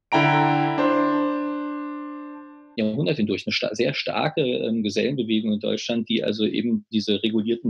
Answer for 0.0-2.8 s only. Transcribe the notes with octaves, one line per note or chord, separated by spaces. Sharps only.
D3 E4 G5 A#5 D7
D4 C5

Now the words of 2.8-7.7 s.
Jahrhundert hindurch eine sta sehr starke ähm, Gesellenbewegung in Deutschland, die also eben diese regulierten